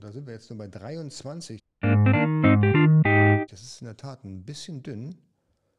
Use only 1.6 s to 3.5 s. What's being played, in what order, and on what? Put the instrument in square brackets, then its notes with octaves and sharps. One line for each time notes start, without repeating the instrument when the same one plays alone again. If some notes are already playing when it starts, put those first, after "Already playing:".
[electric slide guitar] G#2 A#3 D4
C4
D#3 A#3 D4
G#2 C4 D#4
G4
D#3 D4 F4
G#2 D#4 G4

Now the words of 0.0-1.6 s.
Da sind wir jetzt nur bei 23.